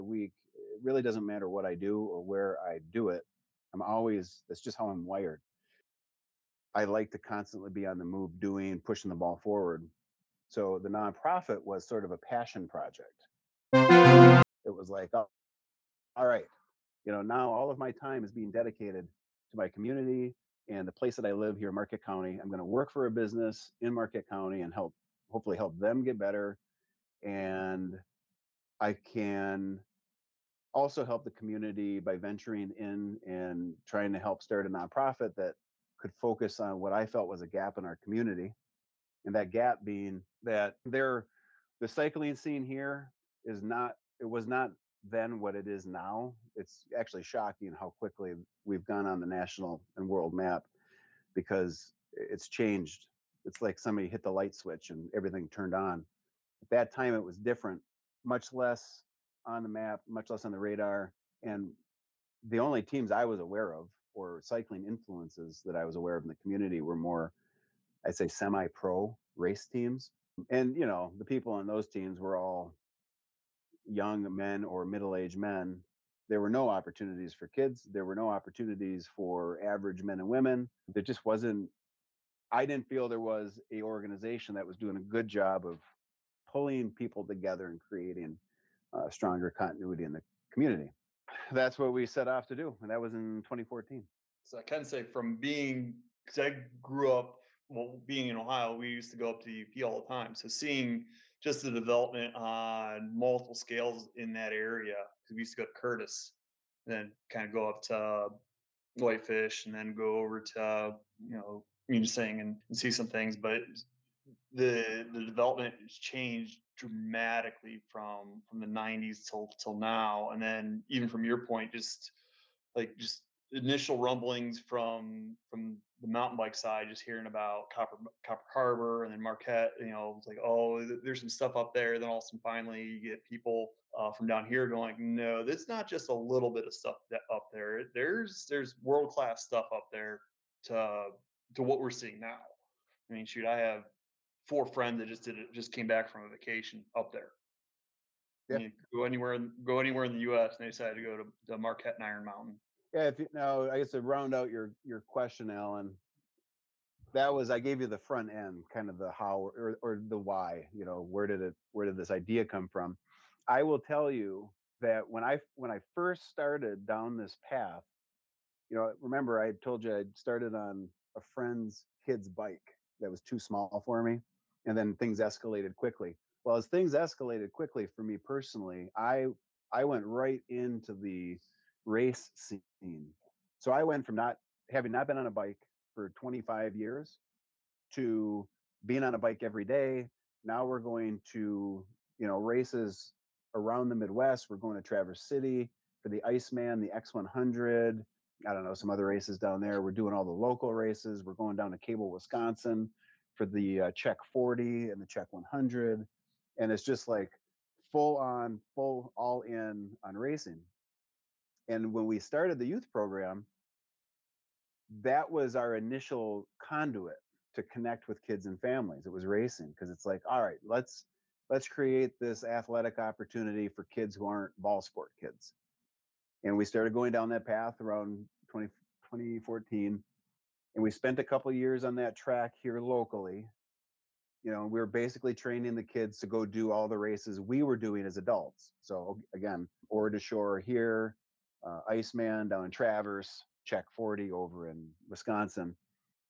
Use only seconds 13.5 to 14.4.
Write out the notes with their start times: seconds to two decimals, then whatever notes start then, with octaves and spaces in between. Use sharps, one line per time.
13.73 C3 C5
13.89 F3 B3 F4
14.04 C3 F4
14.20 F3 B3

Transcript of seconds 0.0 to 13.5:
week. It really doesn't matter what I do or where I do it. I'm always that's just how I'm wired. I like to constantly be on the move, doing, pushing the ball forward. So the nonprofit was sort of a passion project.